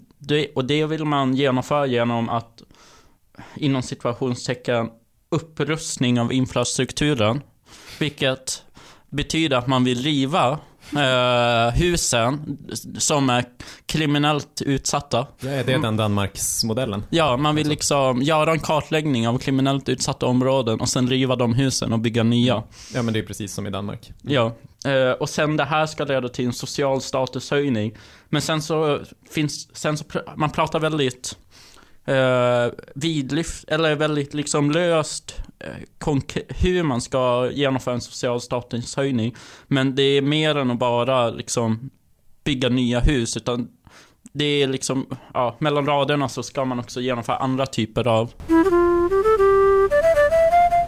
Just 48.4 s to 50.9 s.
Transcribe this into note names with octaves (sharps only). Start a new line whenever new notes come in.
E4
G4
F4
G4
A4
G4
D5
E5
D5
E5
F5
F5